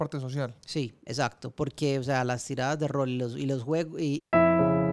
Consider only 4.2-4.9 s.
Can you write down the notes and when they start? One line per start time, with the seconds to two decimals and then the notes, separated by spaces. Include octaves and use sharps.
4.33 F2 E4 E5
4.59 C#3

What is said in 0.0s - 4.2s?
parte social. Sí, exacto, porque o sea, las tiradas de rol y los, y los juegos y,